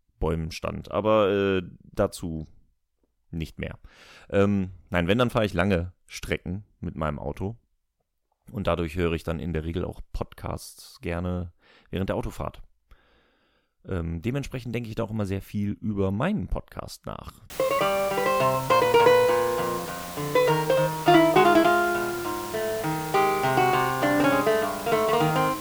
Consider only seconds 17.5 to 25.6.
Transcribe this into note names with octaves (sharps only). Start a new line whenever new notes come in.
C5
C#5
G3 D5
G3
B4
C5
C3
A#2 C5
B4
A#4
A#2
B4
A#2
F2
F2
D3
B4
D#3 A#4
C5
D#3
D#3 F4
E4
G#3 F#4
F4
E4
G#3 F4
B2
G#2
A3
D#3
G#3 G4
C3
F#4
C3
G2 D4
C4
C#4
G#3
A3
G2
A#3
G#2 A3
A3
A#3
D#3
C4